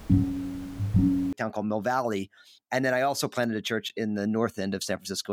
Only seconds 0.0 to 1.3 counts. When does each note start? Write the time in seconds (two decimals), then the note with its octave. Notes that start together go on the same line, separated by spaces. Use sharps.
0.09 G#2 F#3 C#4
0.94 G#2 F#3 C#4